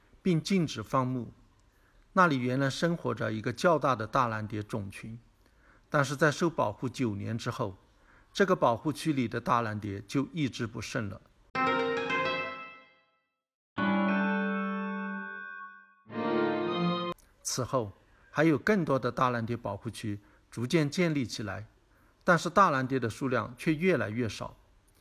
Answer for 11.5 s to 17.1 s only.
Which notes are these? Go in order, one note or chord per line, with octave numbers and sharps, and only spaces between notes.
C4
A#4
A#5
G#5
C5
E5
G3 C#4 D4 E4 C#6 F#6
A4 G6 D#7
A2 D3 A#3 D#4 F4 A4
F3 F4 C6 D#6